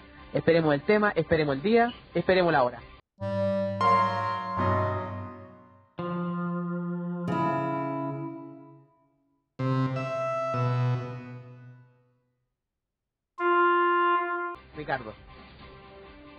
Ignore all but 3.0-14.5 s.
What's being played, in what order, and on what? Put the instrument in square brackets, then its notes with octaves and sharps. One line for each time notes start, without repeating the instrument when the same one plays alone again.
[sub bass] G#2 [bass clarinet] G3
[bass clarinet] F#3 [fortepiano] A#4 F5 [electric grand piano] C6
[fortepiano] A1 B2 D#5 [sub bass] G2 [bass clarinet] F#3
[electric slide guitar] F3
[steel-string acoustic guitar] C#3 E4
[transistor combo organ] C3
E5
B2
[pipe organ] F4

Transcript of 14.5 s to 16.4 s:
Ricardo.